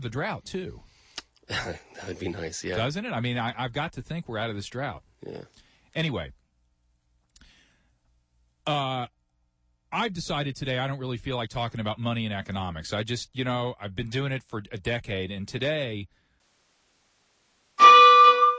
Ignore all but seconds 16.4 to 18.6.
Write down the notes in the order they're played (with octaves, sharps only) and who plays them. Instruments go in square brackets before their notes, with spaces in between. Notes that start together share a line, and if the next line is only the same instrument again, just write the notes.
[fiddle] B4 [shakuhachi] D6